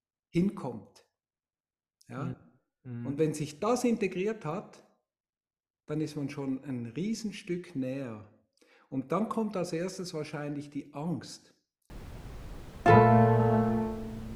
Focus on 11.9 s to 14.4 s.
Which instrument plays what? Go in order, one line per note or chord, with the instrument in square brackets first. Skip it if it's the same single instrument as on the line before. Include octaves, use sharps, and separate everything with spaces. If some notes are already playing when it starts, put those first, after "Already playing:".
[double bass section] A#2 A3 [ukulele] F4 A4 B4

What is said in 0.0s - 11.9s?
hinkommt. Ja? Mhm. Und wenn sich das integriert hat, dann ist man schon ein Riesenstück näher. Und dann kommt als erstes wahrscheinlich die Angst.